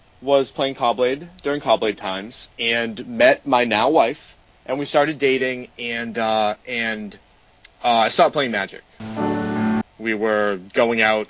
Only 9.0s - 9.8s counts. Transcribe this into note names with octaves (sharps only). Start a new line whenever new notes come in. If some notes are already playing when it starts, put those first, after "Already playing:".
Already playing: A2
F#3 A3 D4
A2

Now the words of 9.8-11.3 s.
We were going out.